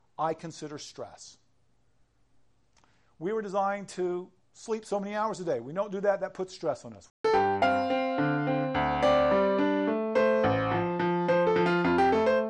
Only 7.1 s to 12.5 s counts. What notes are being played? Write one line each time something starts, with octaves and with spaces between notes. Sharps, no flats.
A4
G2 G4
C4 F5
C4
D3
C4
D2
C4 D5
G3
D4
A3
A3 C5
A1
F3
F3
F3 C5
A4
F3
F4
F2 F4
G4
A3 A4
C5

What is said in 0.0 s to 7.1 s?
I consider stress. We were designed to sleep so many hours a day. We don't do that, that puts stress on us.